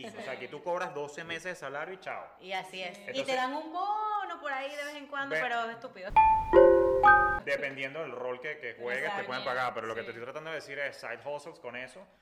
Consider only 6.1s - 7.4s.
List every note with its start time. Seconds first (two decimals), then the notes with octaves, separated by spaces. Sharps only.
6.16 A5
6.53 F4 G4 C5 C#5
7.03 G#5 D#6 G6